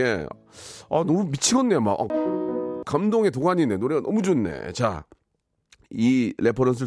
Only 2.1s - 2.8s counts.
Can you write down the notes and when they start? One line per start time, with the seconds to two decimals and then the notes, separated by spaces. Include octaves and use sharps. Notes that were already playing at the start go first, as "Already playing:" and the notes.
Already playing: B3 D#4
2.25 F#3
2.48 B3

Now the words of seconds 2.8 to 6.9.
감동의 도가니네. 노래가 너무 좋네. 자, 이 reference를